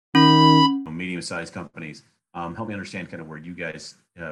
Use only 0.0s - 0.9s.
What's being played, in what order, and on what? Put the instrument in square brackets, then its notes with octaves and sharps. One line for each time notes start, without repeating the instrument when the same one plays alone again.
[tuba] D#3 [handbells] C#4 [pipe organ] B5